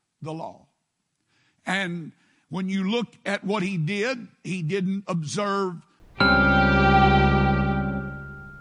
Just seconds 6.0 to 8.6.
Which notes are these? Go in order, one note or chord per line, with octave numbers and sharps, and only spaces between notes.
C#2 G3 C4 C#4 G4 F6